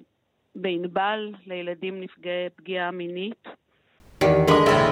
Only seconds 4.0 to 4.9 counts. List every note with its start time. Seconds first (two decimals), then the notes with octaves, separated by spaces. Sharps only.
4.21 E2 D#3 G4
4.47 D3 G#3 A#4 B4 D#5
4.66 A#1 D#2 C#3 E4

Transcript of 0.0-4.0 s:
בענבל לילדים נפגעי פגיעה מינית.